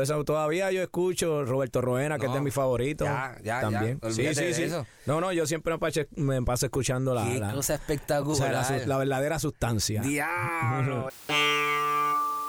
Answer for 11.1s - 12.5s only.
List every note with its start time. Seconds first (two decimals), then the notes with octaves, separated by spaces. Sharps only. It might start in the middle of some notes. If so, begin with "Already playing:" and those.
11.29 D3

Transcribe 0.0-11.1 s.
eso, todavía yo escucho Roberto Roena, que No, es de mis favoritos. ya, ya, también. ya, Sí, sí, sí. eso. No, no, yo siempre me paso, me paso escuchando la, la- cosa o espectacular. sea, la, verdadera sustancia. Diablo,